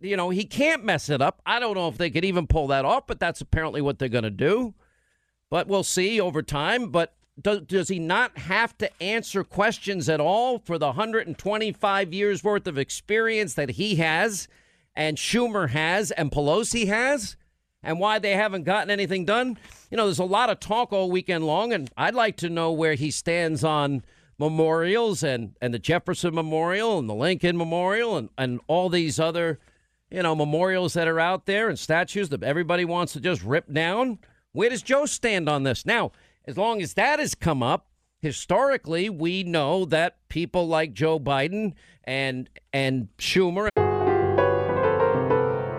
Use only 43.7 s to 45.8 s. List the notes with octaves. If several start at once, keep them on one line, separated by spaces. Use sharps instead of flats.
G1 F#4 G#4
F#4
F4 G4
G1
B4 C#5
F2 B4
C5
A4 B4
A#4 C5
C3
A4 B4